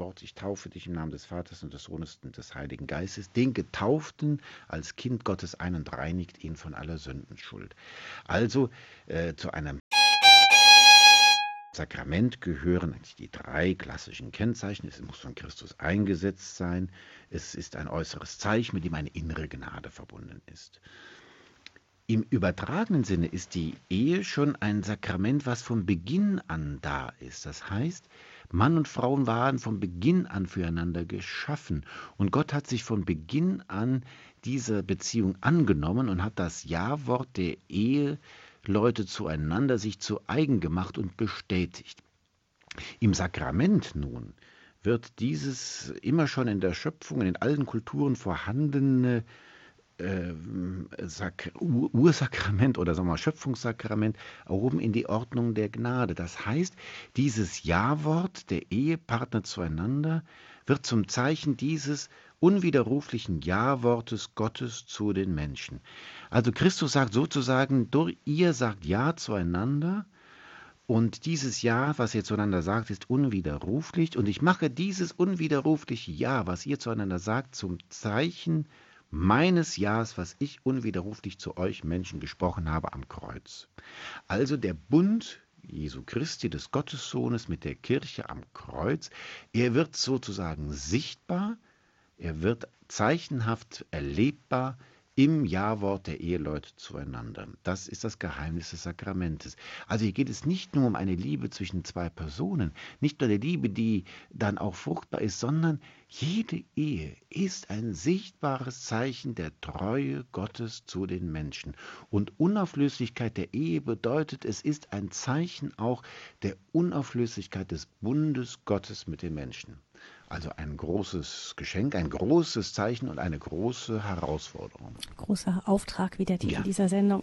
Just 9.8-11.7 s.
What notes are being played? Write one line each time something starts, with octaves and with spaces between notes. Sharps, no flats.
G#5
G5
G#5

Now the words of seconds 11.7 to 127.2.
Sakrament gehören eigentlich die drei klassischen Kennzeichen. Es muss von Christus eingesetzt sein, es ist ein äußeres Zeichen, mit dem eine innere Gnade verbunden ist. Im übertragenen Sinne ist die Ehe schon ein Sakrament, was von Beginn an da ist. Das heißt, Mann und Frau waren von Beginn an füreinander geschaffen. Und Gott hat sich von Beginn an dieser Beziehung angenommen und hat das Ja-Wort der Eheleute zueinander sich zu eigen gemacht und bestätigt. Im Sakrament nun wird dieses immer schon in der Schöpfung, in allen Kulturen vorhandene äh, Ursakrament oder sagen wir mal Schöpfungssakrament erhoben in die Ordnung der Gnade. Das heißt, dieses Ja-Wort der Ehepartner zueinander wird zum Zeichen dieses unwiderruflichen Ja-Wortes Gottes zu den Menschen. Also Christus sagt sozusagen, ihr sagt Ja zueinander und dieses Ja, was ihr zueinander sagt, ist unwiderruflich. Und ich mache dieses unwiderrufliche Ja, was ihr zueinander sagt, zum Zeichen meines Ja's, was ich unwiderruflich zu euch Menschen gesprochen habe am Kreuz. Also der Bund Jesu Christi, des Gottessohnes mit der Kirche am Kreuz, er wird sozusagen sichtbar, er wird zeichenhaft erlebbar, im Ja-Wort der Eheleute zueinander. Das ist das Geheimnis des Sakramentes. Also hier geht es nicht nur um eine Liebe zwischen zwei Personen, nicht nur der Liebe, die dann auch fruchtbar ist, sondern jede Ehe ist ein sichtbares Zeichen der Treue Gottes zu den Menschen. Und Unauflöslichkeit der Ehe bedeutet, es ist ein Zeichen auch der Unauflöslichkeit des Bundes Gottes mit den Menschen. Also ein großes Geschenk, ein großes Zeichen und eine große Herausforderung. Großer Auftrag, wie der Titel ja. dieser Sendung